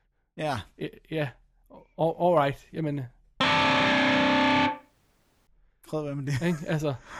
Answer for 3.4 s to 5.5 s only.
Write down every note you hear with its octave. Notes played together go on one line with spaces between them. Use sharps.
C4 D4